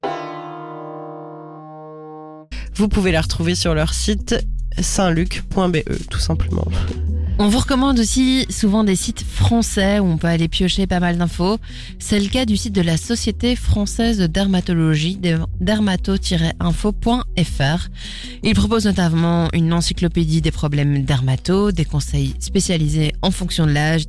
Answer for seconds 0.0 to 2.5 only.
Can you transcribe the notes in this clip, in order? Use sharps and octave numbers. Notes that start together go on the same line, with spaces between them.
D3 D#3 B3 E4 F4 G4 B4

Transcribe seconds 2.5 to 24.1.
Vous pouvez la retrouver sur leur site saintluc.be tout simplement. On vous recommande aussi souvent des sites français où on peut aller piocher pas mal d'infos. C'est le cas du site de la Société française de dermatologie, dermato-info.fr. Il propose notamment une encyclopédie des problèmes dermato, des conseils spécialisés en fonction de l'âge,